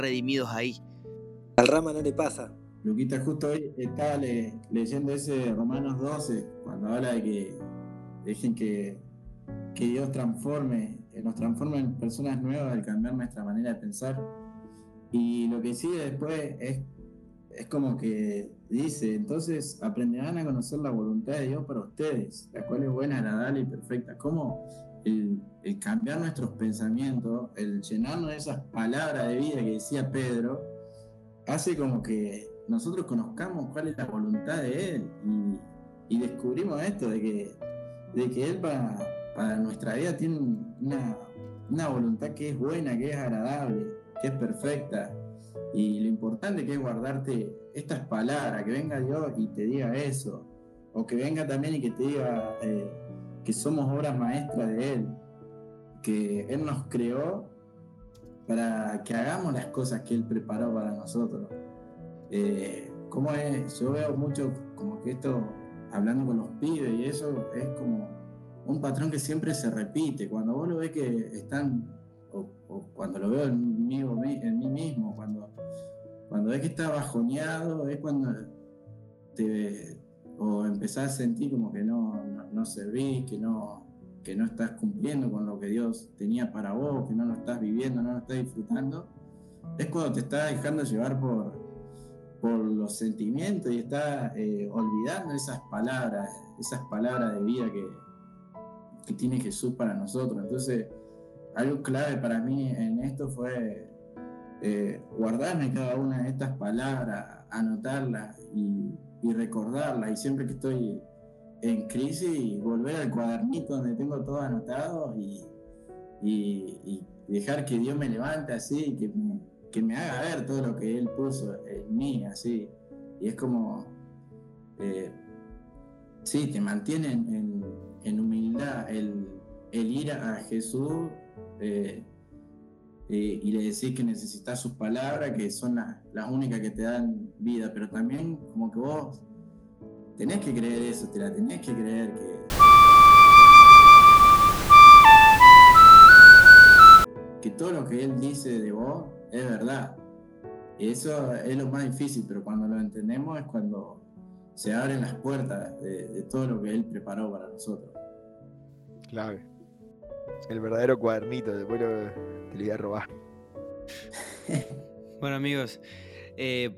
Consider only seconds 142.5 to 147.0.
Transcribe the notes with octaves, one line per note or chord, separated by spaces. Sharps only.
D6
D6
A5
B5
E6
F#6
F#6
E6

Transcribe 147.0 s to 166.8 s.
que, todo lo que Él dice de vos es verdad. Y eso es lo más difícil, pero cuando lo entendemos es cuando se abren las puertas de, todo lo que Él preparó para nosotros. Clave. El verdadero cuadernito, después te lo voy a robar. bueno amigos, eh,